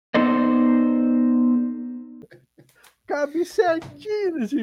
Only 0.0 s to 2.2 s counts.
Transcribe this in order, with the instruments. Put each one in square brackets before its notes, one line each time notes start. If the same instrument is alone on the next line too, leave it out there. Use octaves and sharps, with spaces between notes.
[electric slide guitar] B3 D#4 A4 C5 D5 D#5